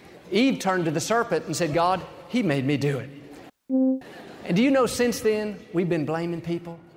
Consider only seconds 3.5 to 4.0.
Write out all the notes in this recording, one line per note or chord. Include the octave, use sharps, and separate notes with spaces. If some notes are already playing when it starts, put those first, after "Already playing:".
C4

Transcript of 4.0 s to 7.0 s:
And do you know since then, we've been blaming people,